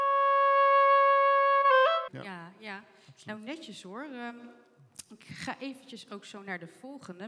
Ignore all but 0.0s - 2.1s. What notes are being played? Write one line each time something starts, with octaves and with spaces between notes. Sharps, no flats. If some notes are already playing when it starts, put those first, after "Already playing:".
Already playing: C#5
C#5
C5
E5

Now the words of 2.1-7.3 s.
Uh, ja, ja. ja. Nou, netjes hoor. Um, Ik ga eventjes ook zo naar de volgende.